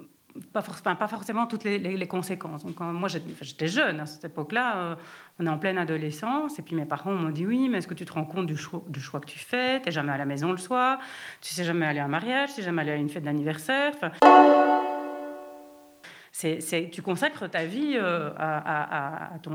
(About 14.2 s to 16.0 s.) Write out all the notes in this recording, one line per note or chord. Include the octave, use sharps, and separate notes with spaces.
D4 F#4